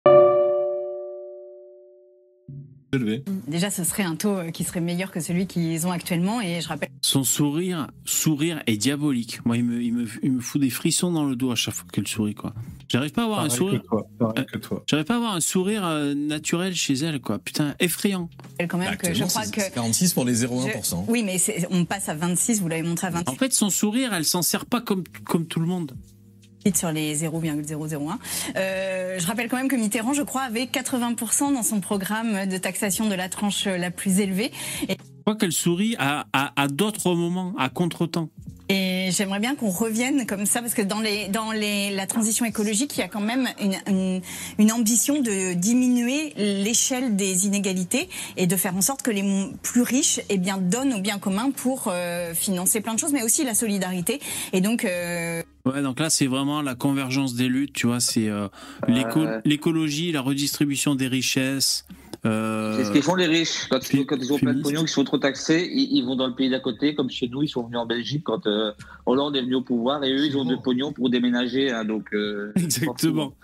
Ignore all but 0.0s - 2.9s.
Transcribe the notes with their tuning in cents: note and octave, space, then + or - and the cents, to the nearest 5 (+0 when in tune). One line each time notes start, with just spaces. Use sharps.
F#4 -30 D5 -5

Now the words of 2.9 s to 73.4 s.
élevée. Déjà, ce serait un taux euh, qui serait meilleur que celui qu'ils ont actuellement. Et je rappelle Son sourire, sourire est diabolique. Moi, il me, il me, il me fout des frissons dans le dos à chaque fois qu'elle sourit, quoi. J'arrive pas à avoir un sourire. toi. J'arrive pas à avoir un sourire euh, naturel chez elle, quoi. Putain, effrayant. quand même que je crois que. c'est 46 pour les Je- 0,1%. Oui, mais on passe à 26, vous l'avez montré à 26 En fait, son sourire, elle s'en sert pas comme, comme tout le monde. Sur les 0,001. Euh, je rappelle quand même que Mitterrand, je crois, avait 80% dans son programme de taxation de la tranche la plus élevée. Et crois qu'elle sourit à, à, à d'autres moments, à contre-temps. Et j'aimerais bien qu'on revienne comme ça, parce que dans, les, dans les, la transition écologique, il y a quand même une, une, une ambition de diminuer l'échelle des inégalités et de faire en sorte que les plus riches eh bien, donnent au bien commun pour euh, financer plein de choses, mais aussi la solidarité. Et donc... euh, Ouais, donc là, c'est vraiment la convergence des luttes, tu vois, c'est euh, l'écologie, la redistribution des richesses, Euh, C'est ce qu'ils font les riches. Quand, ils- quand ils ont plein de pognon, qu'ils sont trop taxés, ils, ils vont dans le pays d'à côté, comme chez nous, ils sont venus en Belgique quand euh, Hollande est venu au pouvoir, et eux, ils ont de pognon pour déménager. hein, donc, euh, Exactement.